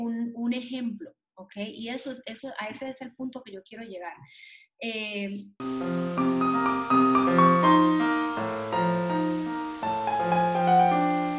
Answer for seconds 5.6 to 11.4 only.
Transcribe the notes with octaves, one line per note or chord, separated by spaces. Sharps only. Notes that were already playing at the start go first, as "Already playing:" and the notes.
Already playing: C3 D#6
F3
C3 D6
D#6
A#3
D6
C3 D#6
D6
F3
C#6
D#4 C6
A#3
A2
F3 A#5
D#4 A#5
A#3
A2 A5
G#5
F3
G#5
F3 G5
F#5
G5
D4